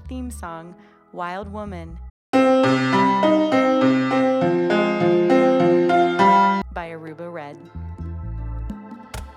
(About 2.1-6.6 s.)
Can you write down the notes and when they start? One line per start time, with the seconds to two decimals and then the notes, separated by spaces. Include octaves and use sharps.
2.33 C4
2.63 C3
2.92 G3
3.23 D#4
3.52 C4
3.81 C3
4.11 C4
4.41 F3
4.70 G#3
5.00 F3
5.30 C4
5.60 F3
5.89 F4
6.19 G3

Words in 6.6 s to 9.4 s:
by Aruba Red.